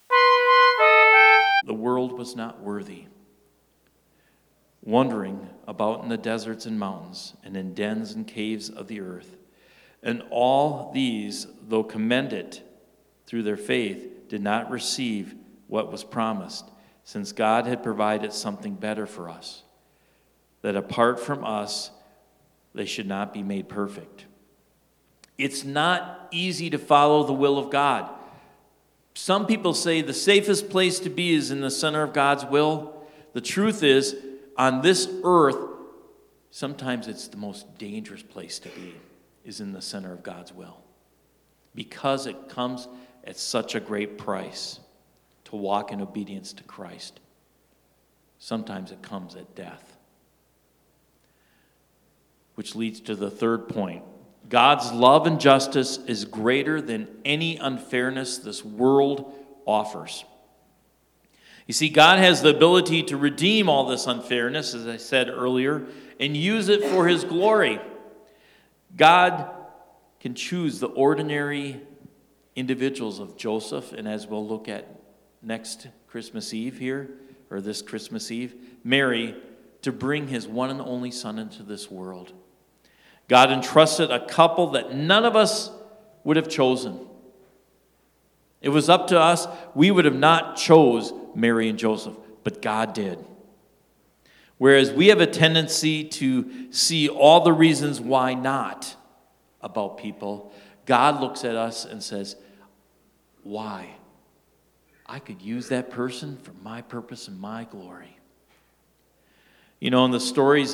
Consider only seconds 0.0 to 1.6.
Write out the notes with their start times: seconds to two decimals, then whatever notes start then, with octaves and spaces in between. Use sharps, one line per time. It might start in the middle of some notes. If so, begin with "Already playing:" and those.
0.11 B4 C6
0.46 C6
0.79 A4 D#5
1.12 G5